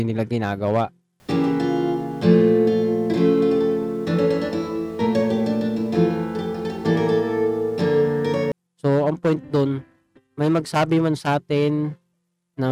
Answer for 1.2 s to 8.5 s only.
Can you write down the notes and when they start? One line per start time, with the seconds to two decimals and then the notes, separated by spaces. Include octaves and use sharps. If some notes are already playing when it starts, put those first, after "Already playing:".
1.29 C#3 E3 A#3 G4
1.44 G4
1.60 F4
2.21 A#2 F3 A3
2.67 F4
3.10 E4
3.14 C#3 F3 A3 F4
3.42 F4
3.51 G4
3.60 A4
4.07 F2 E3 A3 D4
4.18 C#4
4.30 C#4
4.41 D4
4.53 E4
4.99 A#2 A3 A#4
5.15 C#5
5.30 G4
5.46 D4
5.61 D4
5.76 E4
5.92 F2 E3 A3 F4
6.35 A4
6.39 G4
6.54 F4
6.65 A4
6.70 G4
6.85 A2 E3 G3 A#3 A4
6.97 A#4
7.09 A4
7.78 F2 D3 G3 A#3
8.24 A#4
8.34 C#5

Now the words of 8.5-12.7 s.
So, ang point dun, may magsabi man sa atin na